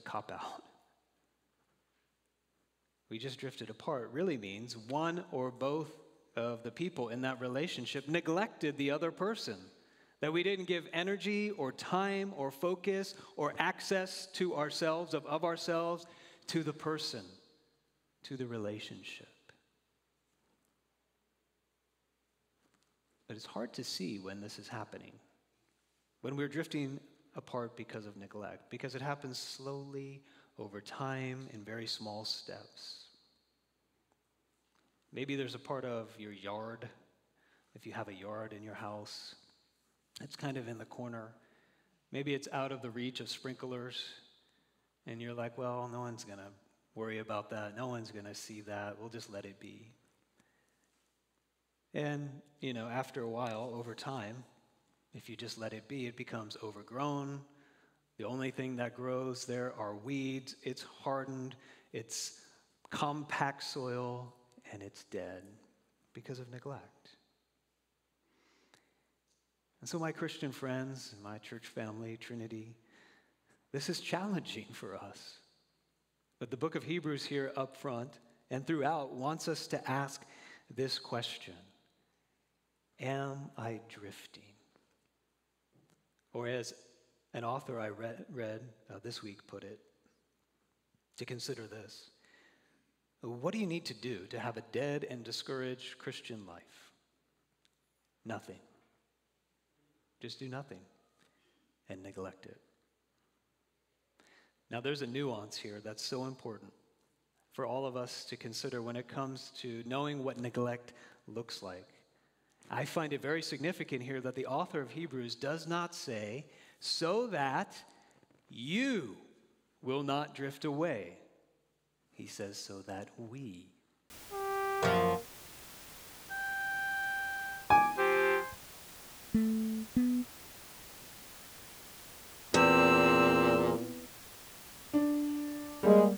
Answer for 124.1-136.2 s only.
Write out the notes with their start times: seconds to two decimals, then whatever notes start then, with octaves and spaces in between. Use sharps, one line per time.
124.32 G4
124.83 F#2 F3 A#3
126.31 G5
127.70 G#5 D6
127.97 F3 C4 G4 C5
129.34 A3
129.96 B3
132.54 E2 A#2 C4 E6
134.93 D4
135.83 G3 G#3 A#3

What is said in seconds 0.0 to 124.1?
a cop out? We just drifted apart really means one or both of the people in that relationship neglected the other person. That we didn't give energy or time or focus or access to ourselves, of, of ourselves, to the person, to the relationship. But it's hard to see when this is happening, when we're drifting apart because of neglect, because it happens slowly over time in very small steps. Maybe there's a part of your yard, if you have a yard in your house, it's kind of in the corner. Maybe it's out of the reach of sprinklers, and you're like, well, no one's going to worry about that. No one's going to see that. We'll just let it be. And, you know, after a while, over time, if you just let it be, it becomes overgrown, the only thing that grows there are weeds. It's hardened, it's compact soil, and it's dead because of neglect. And so, my Christian friends, my church family, Trinity, this is challenging for us. But the book of Hebrews here up front and throughout wants us to ask this question Am I drifting? Or as an author I read, read uh, this week put it to consider this. What do you need to do to have a dead and discouraged Christian life? Nothing. Just do nothing and neglect it. Now, there's a nuance here that's so important for all of us to consider when it comes to knowing what neglect looks like. I find it very significant here that the author of Hebrews does not say so that you will not drift away. He says, so that we